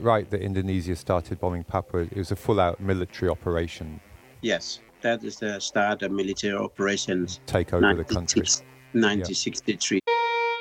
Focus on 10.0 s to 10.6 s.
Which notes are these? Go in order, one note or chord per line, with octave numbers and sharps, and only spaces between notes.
A#4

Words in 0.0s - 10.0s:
right that Indonesia started bombing Papua? It was a full out military operation. Yes, that is the start of military operations. Take over the country. 1963